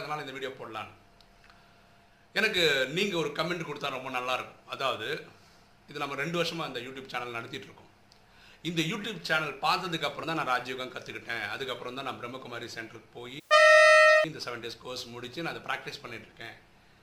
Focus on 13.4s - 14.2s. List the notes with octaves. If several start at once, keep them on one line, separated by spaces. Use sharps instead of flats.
D#5 E5